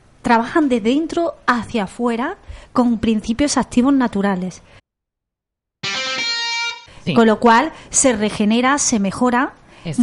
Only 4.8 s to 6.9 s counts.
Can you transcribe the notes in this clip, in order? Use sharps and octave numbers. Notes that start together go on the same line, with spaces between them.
G3
C4
C4
A#4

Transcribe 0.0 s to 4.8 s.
trabajan de dentro hacia afuera con principios activos naturales,